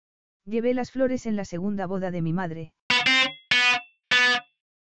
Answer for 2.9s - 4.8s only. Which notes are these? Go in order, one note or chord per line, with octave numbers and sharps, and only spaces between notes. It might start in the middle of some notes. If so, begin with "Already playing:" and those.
B3
C4
B3
B3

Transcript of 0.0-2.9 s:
Llevé las flores en la segunda boda de mi madre,